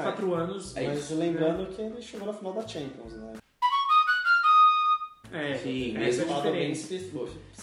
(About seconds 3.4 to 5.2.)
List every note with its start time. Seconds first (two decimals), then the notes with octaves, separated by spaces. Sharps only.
3.62 B5
3.71 C#6
3.89 D#6
4.07 F#6
4.25 F6
4.43 D#6